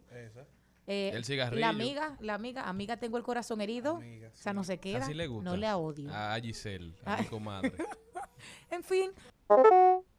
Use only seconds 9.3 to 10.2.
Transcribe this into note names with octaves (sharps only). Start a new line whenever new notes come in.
G#3
C4
A4
F#4